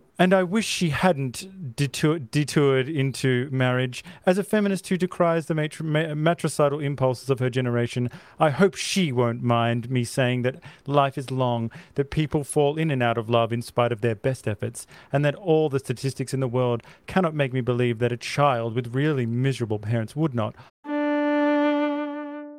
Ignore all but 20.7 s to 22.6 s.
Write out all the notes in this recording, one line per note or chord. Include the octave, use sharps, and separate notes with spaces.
D4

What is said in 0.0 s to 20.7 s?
And I wish she hadn't detoured, detoured into marriage. As a feminist who decries the matri- matricidal impulses of her generation, I hope she won't mind me saying that life is long, that people fall in and out of love in spite of their best efforts, and that all the statistics in the world cannot make me believe that a child with really miserable parents would not,